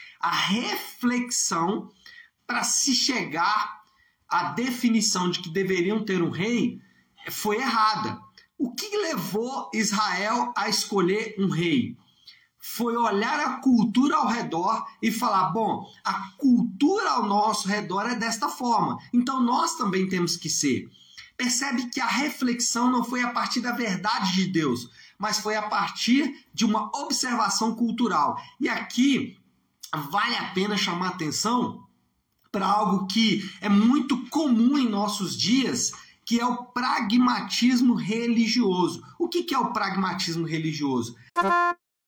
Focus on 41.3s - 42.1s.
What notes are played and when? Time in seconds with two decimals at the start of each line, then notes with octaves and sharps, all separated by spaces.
41.37 F4
41.43 G3
41.49 F4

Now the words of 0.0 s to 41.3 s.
a reflexão para se chegar à definição de que deveriam ter um rei foi errada. O que levou Israel a escolher um rei? Foi olhar a cultura ao redor e falar: bom, a cultura ao nosso redor é desta forma, então nós também temos que ser. Percebe que a reflexão não foi a partir da verdade de Deus, mas foi a partir de uma observação cultural. E aqui vale a pena chamar atenção para algo que é muito comum em nossos dias que é o pragmatismo religioso. O que, é o pragmatismo religioso?